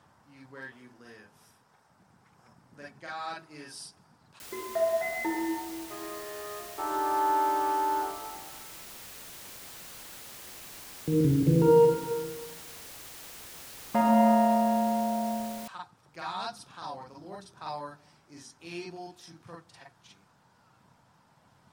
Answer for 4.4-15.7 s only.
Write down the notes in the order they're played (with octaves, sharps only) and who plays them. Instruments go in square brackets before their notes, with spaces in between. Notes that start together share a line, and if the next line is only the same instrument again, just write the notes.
[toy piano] F#4
E5
F#5
E4
[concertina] F4 G#4 D#5
D4 D#4 F4 G4 A4
[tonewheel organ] D#3
C#3
E3
A#4
[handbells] A3 C#5 F5 A#5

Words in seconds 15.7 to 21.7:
God's power, the Lord's power, is able to protect you.